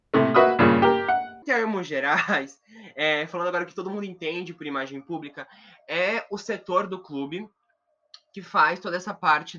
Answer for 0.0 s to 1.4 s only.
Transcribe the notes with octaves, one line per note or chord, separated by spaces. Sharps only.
A2 C3 A3
A#3 F#4 B4 E5 D#6 E6
G2 A#2 C#3
G4 A#4
F#5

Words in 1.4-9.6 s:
termos gerais, é, falando agora que todo mundo entende por imagem pública, é o setor do clube que faz toda essa parte